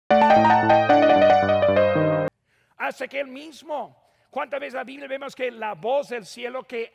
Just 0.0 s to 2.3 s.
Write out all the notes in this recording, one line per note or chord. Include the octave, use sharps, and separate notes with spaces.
A3 D5 F#5
A5
D#5 G5
A2
A#5
F#5 A5
A2
D#5 G5
D4 D5 F#5
D#5
D5 F#5
G2
D#5
D5 F#5
G2
D#5
D5
G2
C5 D#5
D#3